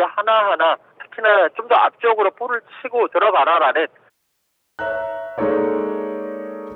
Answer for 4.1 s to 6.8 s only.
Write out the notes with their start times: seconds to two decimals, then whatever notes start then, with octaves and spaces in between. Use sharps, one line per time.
4.79 C#5 E5 A#5 F#6
5.38 G#3 A#3 D#4 A4 C#5 D5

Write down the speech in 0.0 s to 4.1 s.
하나하나 특히나 좀더 앞쪽으로 볼을 치고 들어가라라는